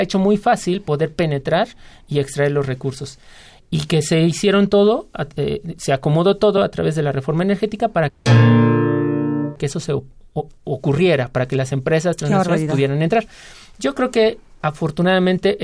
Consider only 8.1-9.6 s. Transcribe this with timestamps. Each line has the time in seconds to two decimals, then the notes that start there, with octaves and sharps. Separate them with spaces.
8.26 A#2 D3